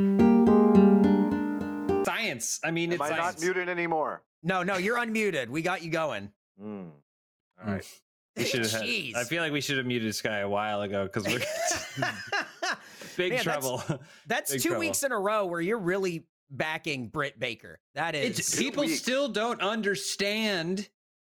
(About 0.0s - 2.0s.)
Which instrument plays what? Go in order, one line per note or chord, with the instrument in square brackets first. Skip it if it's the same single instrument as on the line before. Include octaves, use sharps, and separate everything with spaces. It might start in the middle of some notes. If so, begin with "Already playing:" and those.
Already playing: [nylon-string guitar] G3
[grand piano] A#3 [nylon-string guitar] G4
[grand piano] G#3 [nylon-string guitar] G4
[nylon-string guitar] G3
D4
D4
D4
G4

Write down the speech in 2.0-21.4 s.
science. I mean, Am it's I science. not muted anymore? No, no, you're unmuted. We got you going. Mm. All right. We should have. Jeez. I feel like we should have muted Sky a while ago because we're big Man, that's- trouble. That's Big two trouble. weeks in a row where you're really backing Britt Baker. That is It's, people weeks. still don't understand